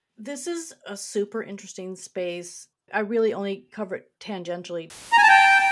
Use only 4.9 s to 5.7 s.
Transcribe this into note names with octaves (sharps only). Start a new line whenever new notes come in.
A#5
G#5
A5
G5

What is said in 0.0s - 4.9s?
This is a super interesting space. I really only cover it tangentially.